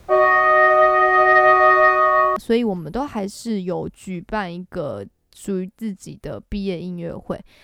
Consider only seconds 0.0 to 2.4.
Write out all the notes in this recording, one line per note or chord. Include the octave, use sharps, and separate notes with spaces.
F#4 D#5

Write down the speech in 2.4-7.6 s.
所以我们都还是有举办一个属于自己的毕业音乐会。